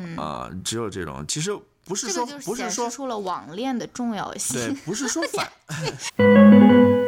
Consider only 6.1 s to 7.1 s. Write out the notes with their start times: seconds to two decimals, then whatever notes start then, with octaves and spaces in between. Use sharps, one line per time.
6.19 G#2 B4
6.36 G#3 C#5
6.52 B3 B4
6.61 G#4
6.69 G#2 B4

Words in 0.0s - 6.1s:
啊，只有这种。其实不是说不是说出了网恋的重要性，对，不是说反，